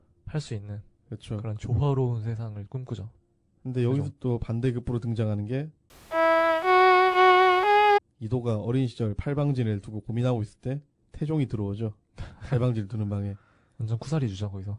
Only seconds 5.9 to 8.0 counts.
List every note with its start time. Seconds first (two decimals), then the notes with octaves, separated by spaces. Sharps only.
6.13 E4
6.65 F#4
7.16 F#4
7.67 G#4